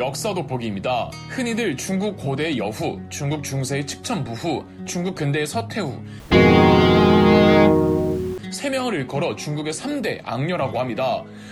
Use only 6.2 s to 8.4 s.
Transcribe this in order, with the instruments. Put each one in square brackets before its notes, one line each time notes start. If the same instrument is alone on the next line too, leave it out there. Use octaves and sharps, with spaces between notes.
[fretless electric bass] F2 G#2 B2 [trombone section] D#3 [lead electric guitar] G#3 [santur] F#4